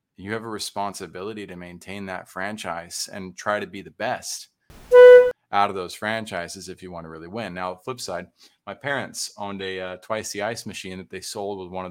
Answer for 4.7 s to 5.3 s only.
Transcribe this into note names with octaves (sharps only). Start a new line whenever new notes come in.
B4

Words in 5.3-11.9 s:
out of those franchises if you want to really win. Now, flip side, my parents owned a uh, twice the ice machine that they sold with one of